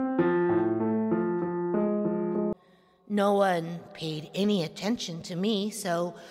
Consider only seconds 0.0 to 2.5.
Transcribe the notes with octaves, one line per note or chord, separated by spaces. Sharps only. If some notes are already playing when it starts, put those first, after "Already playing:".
Already playing: C4
F3
A2
A3
F3
F3
G#3
F3
G#3